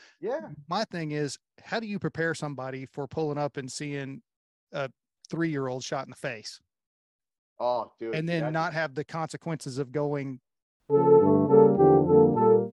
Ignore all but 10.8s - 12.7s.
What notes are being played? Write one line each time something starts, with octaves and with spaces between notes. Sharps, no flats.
C#3 F3 A#3 A4
G2 D3 A3
C#3 G3 A#3 A4
E2 D3 F3 A#3 G4
F2 D3 G3 A#3 A4
A#2 G3 A#3 A4